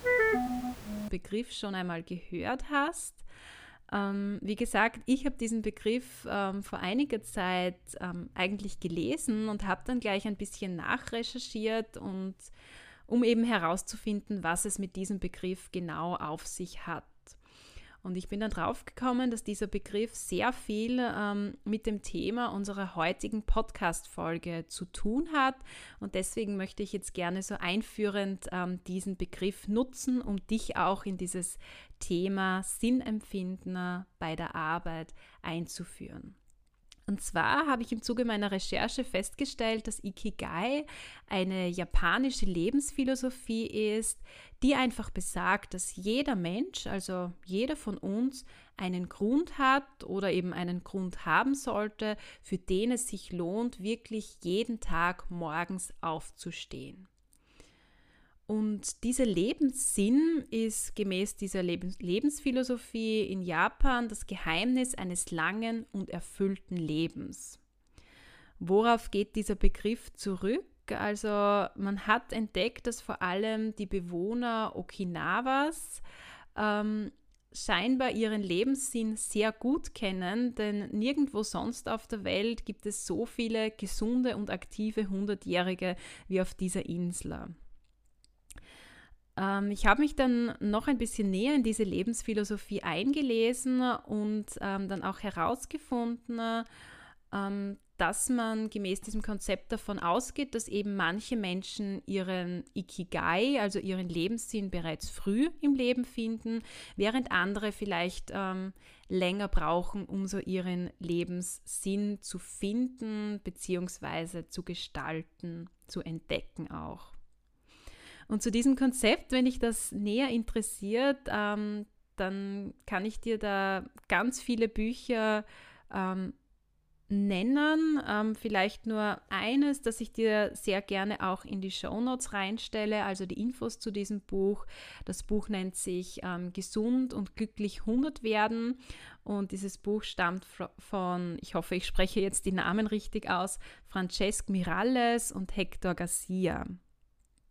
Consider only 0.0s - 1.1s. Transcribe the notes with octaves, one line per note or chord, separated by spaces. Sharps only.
B4
A4
B3
B3
B3
G#3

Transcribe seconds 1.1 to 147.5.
Begriff schon einmal gehört hast. Ähm, wie gesagt, ich habe diesen Begriff ähm, vor einiger Zeit ähm, eigentlich gelesen und habe dann gleich ein bisschen nachrecherchiert und um eben herauszufinden, was es mit diesem Begriff genau auf sich hat. Und ich bin dann drauf gekommen, dass dieser Begriff sehr viel ähm, mit dem Thema unserer heutigen Podcast-Folge zu tun hat. Und deswegen möchte ich jetzt gerne so einführend ähm, diesen Begriff nutzen, um dich auch in dieses Thema Sinnempfinden bei der Arbeit einzuführen. Und zwar habe ich im Zuge meiner Recherche festgestellt, dass Ikigai eine japanische Lebensphilosophie ist, die einfach besagt, dass jeder Mensch, also jeder von uns, einen Grund hat oder eben einen Grund haben sollte, für den es sich lohnt, wirklich jeden Tag morgens aufzustehen. Und dieser Lebenssinn ist gemäß dieser Lebens Lebensphilosophie in Japan das Geheimnis eines langen und erfüllten Lebens. Worauf geht dieser Begriff zurück? Also man hat entdeckt, dass vor allem die Bewohner Okinawas ähm, scheinbar ihren Lebenssinn sehr gut kennen, denn nirgendwo sonst auf der Welt gibt es so viele gesunde und aktive Hundertjährige wie auf dieser Insel. Ähm, ich habe mich dann noch ein bisschen näher in diese Lebensphilosophie eingelesen und ähm, dann auch herausgefunden, ähm, dass man gemäß diesem Konzept davon ausgeht, dass eben manche Menschen ihren Ikigai, also ihren Lebenssinn bereits früh im Leben finden, während andere vielleicht ähm, länger brauchen, um so ihren Lebenssinn zu finden bzw. zu gestalten, zu entdecken auch. Und zu diesem Konzept, wenn dich das näher interessiert, ähm, dann kann ich dir da ganz viele Bücher ähm, nennen. Ähm, vielleicht nur eines, das ich dir sehr gerne auch in die Show Notes reinstelle, also die Infos zu diesem Buch. Das Buch nennt sich ähm, Gesund und glücklich 100 werden und dieses Buch stammt von, ich hoffe, ich spreche jetzt die Namen richtig aus, Francesc Miralles und Hector Garcia.